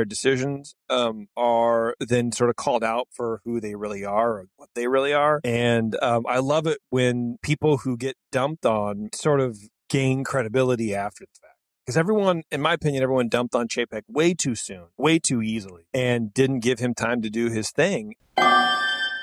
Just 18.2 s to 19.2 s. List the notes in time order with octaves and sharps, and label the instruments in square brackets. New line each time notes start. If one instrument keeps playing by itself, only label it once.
[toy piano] F#5 D6 [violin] G6 A6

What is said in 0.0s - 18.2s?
decisions um are then sort of called out for who they really are or what they really are. And um I love it when people who get dumped on sort of gain credibility after the fact. Because everyone, in my opinion, everyone dumped on Chapek way too soon, way too easily, and didn't give him time to do his thing.